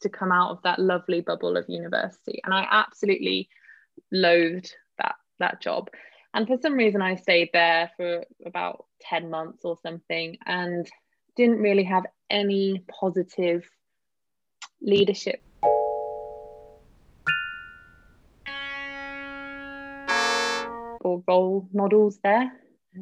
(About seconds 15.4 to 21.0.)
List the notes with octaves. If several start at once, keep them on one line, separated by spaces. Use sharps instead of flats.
A4 B4 D5 F5 G#5
F6 F#6 A6 D#7 F7
C#4
F#3 A#3 A4 A#4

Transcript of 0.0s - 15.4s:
to come out of that lovely bubble of university and i absolutely loathed that that job and for some reason i stayed there for about 10 months or something and didn't really have any positive leadership